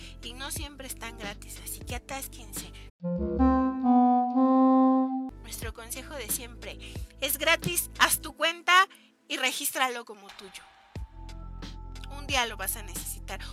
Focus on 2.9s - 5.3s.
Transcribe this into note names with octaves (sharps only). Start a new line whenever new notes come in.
F3
C#2
C4
B3
C4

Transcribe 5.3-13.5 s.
Nuestro consejo de siempre es gratis, haz tu cuenta y regístralo como tuyo. Un día lo vas a necesitar.